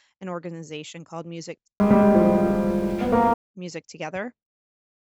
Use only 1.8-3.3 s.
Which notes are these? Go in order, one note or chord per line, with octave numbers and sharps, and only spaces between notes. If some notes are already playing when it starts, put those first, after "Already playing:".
Already playing: G3 G#3
G3
F3
B3
A#3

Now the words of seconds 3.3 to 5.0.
Music Together.